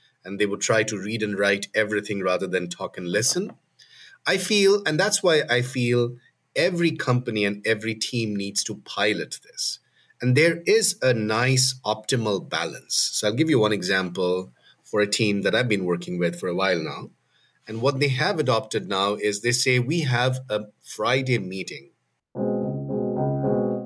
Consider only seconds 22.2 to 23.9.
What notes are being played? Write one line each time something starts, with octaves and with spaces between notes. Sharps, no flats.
B2 G#3 C4
C#2
B2 G#3 C4
C#2
B2 G#3 C4